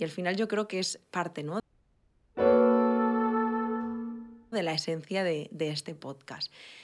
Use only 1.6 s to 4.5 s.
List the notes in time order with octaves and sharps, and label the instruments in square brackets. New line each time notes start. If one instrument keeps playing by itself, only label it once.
[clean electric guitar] A#3 D4 [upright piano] F#4 B4 C#5 [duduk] A4